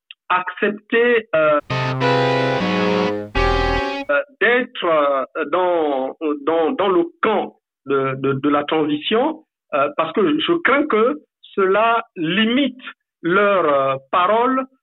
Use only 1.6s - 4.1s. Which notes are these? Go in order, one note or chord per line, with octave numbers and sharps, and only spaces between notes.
C3 A4 D#5
G3 C4 F4 G#4 B4
G#2 F#3 B3 C#5
E1 C4 C#4 F#4 G4